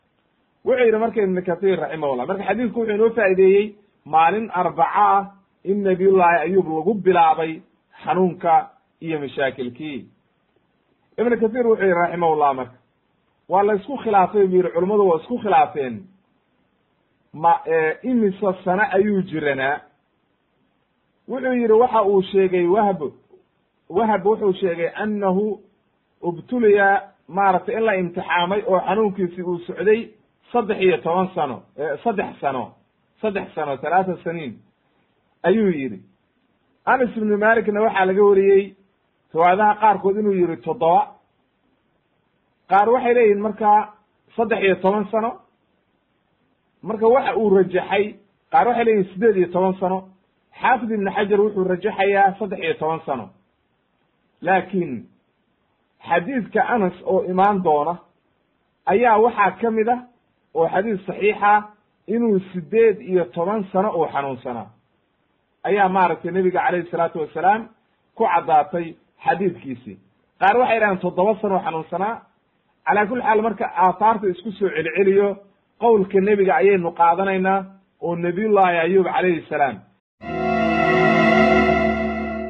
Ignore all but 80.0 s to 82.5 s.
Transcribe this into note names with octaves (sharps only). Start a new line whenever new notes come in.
D2 E3 C4 F#4 E5 F5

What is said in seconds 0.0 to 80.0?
wuxuu yidhi marka ibn kathir raximahullah marka xadiidku wuxuu inoo faa'ideeyey maalin arbaco ah in nabiyullaahi ayub lagu bilaabay xanuunka iyo mashaakilkii ibn kathir wuxuu yihi raximahullah marka waa la isku khilaafay buu yihi culummadu waa isku khilaafeen ma imisa sane ayuu jiranaa wuxuu yidhi waxa uu sheegay wahb wahab wuxuu sheegay annahu ubtuliya maaragtay in la imtixaamay oo xanuunkiisi uu socday saddex iyo toban sano saddex sano saddex sano talaata saniin ayuu yidhi. Anas ibnu malikna waxaa laga wariyey riwaayadaha qaarkood inuu yihi toddoba. Qaar waxay leeyihiin markaa saddex iyo toban sano marka waxa uu rajaxay qaar waxay leeyihiin siddeed iyo toban sano. Xaafid ibn xajar wuxuu rajaxayaa saddex iyo toban sano. Laakiin xadiidka anas oo imaan doona ayaa waxaa ka mid ah oo xadiis saxiixa inuu siddeed iyo toban sano uu xanuunsanaa. Ayaa maaragtay nebiga calayhi salaatu wasalaam ku caddaatay xadiidkiisii. Qaar waxay dhahaan toddoba sano oo xanuunsanaa. Calaa kulli xaal marka aathaarta isku soo celceliyo qowlka nebiga ayaynu qaadanaynaa oo nebiyullaahi ayub calayhi salaam